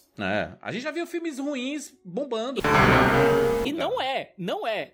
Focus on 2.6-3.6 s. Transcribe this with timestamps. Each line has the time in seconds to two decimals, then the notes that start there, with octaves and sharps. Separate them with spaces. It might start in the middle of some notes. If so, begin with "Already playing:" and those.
2.64 D2 D3 G#3
2.74 C2 C3
2.83 B1 B2 G#3
2.92 C2 C3
3.02 A#3
3.14 C#3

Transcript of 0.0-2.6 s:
É. A gente já viu filmes ruins bombando.